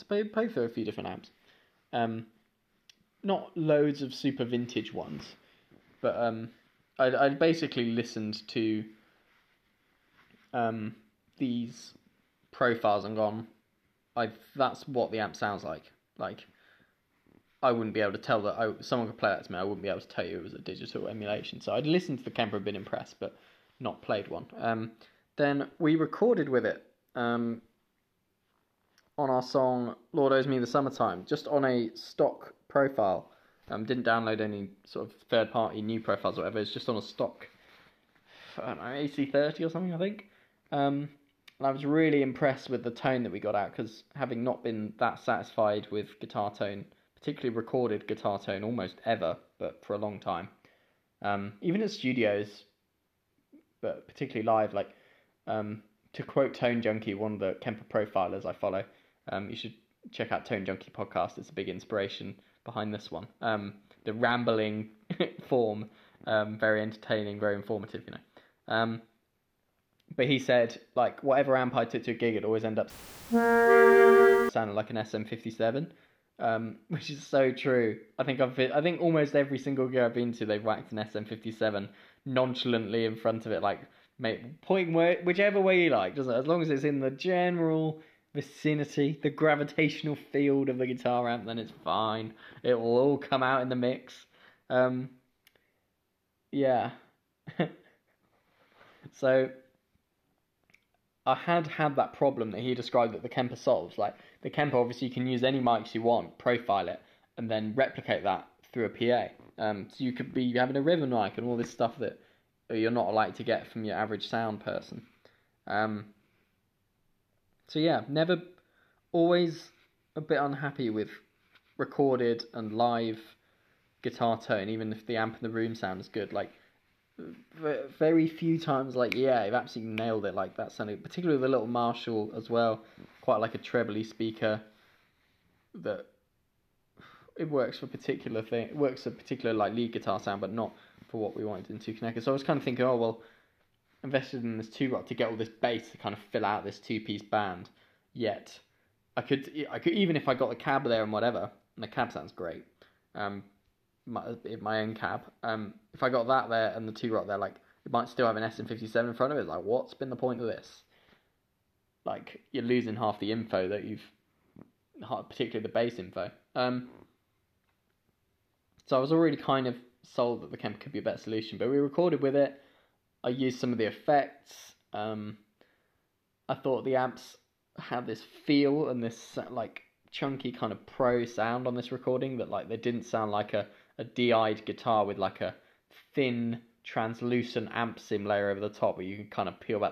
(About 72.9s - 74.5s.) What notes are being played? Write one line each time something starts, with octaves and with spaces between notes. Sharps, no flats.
A#3
G4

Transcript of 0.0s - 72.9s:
Played, played through a few different amps. Um, not loads of super vintage ones, but um, I I basically listened to um, these profiles and gone. I that's what the amp sounds like. Like I wouldn't be able to tell that I, someone could play that to me. I wouldn't be able to tell you it was a digital emulation. So I'd listened to the Kemper and been impressed, but not played one. Um, then we recorded with it um, on our song "Lord Owes Me the Summertime," just on a stock profile. Um, didn't download any sort of third-party new profiles or whatever. It's just on a stock, I know, AC30 or something, I think. Um, and I was really impressed with the tone that we got out because having not been that satisfied with guitar tone particularly recorded guitar tone almost ever, but for a long time. Um, even at studios, but particularly live, like um, to quote Tone Junkie, one of the Kemper profilers I follow, um, you should check out Tone Junkie podcast. It's a big inspiration behind this one. Um, the rambling form, um, very entertaining, very informative, you know. Um, but he said, like, whatever amp I took to a gig, it always end up